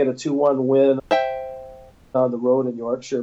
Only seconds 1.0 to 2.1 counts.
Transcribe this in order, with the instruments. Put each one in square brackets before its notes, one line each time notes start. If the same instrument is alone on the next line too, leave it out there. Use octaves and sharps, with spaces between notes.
[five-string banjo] C5 E5 G5